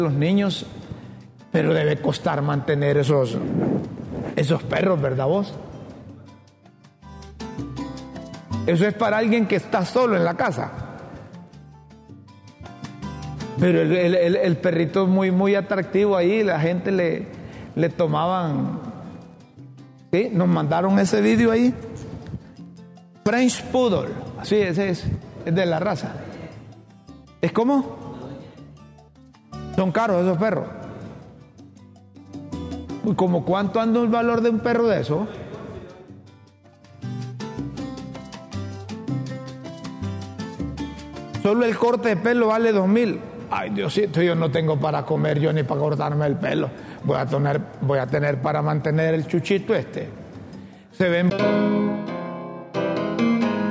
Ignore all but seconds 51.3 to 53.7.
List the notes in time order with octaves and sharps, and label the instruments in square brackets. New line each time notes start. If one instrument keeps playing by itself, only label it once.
[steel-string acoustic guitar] G3
F2 C#3 E3 G#3
E2 C#3 F3
F2 E3 G3
G#3
A#3
G#2 E3 G#3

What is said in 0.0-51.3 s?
los niños, pero debe costar mantener esos, esos perros, ¿verdad vos? Eso es para alguien que está solo en la casa. Pero el, el, el perrito es muy, muy atractivo ahí, la gente le, le tomaban. ¿sí? Nos mandaron ese vídeo ahí. French Poodle, así ese es, es de la raza. ¿Es como? Son caros esos perros. ¿Como cuánto anda el valor de un perro de eso? Solo el corte de pelo vale dos mil. Ay, Diosito, yo no tengo para comer yo ni para cortarme el pelo. Voy a tener, voy a tener para mantener el chuchito este. Se ven